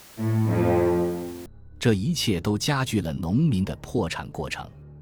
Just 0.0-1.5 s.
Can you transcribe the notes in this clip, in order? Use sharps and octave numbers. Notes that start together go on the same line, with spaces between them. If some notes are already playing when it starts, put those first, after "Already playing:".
A2
F2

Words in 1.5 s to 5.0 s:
这一切都加剧了农民的破产过程。